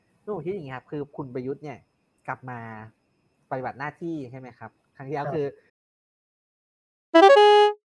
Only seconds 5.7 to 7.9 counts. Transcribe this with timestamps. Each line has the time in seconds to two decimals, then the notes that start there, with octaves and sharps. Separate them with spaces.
7.14 E4
7.22 G4
7.29 C#5
7.36 G#4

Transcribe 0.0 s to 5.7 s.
ผมคิดอย่างนี้ครับคือคุณประยุทธ์เนี่ยกลับมาปฏิบัติหน้าที่ใช่ไหมครับ ครั้งที่แล้วคือ